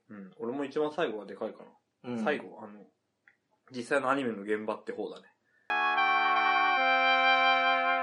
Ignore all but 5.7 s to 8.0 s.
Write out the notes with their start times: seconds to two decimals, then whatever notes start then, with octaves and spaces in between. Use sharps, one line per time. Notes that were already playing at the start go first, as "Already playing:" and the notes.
Already playing: A3 D4 F#4 G#5
5.96 G5
6.35 G5
6.75 C4 F4